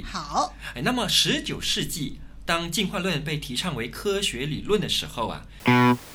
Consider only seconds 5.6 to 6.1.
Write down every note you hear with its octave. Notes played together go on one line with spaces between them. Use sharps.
B2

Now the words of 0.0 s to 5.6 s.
好，哎，那么十九世纪。当进化论被提倡为科学理论的时候啊，